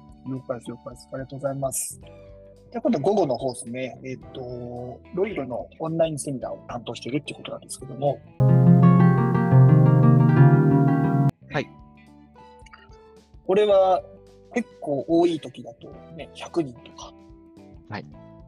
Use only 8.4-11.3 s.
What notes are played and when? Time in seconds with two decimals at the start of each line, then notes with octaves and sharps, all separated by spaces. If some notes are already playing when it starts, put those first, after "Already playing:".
Already playing: C3 G#3 D#5
8.49 F3
8.66 F3
8.82 F3 C#5
8.99 F3 G4
9.17 A#3
9.34 A#3 G4
9.51 C3
9.69 D#3
9.86 A#3
10.03 A#3
10.20 A#3
10.29 G4
10.36 C#3 F4
10.53 G3
10.71 C#3
10.87 C#4 G4
11.04 G3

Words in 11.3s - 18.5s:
はい。これは 結構多い時だとね、100人とか。はい。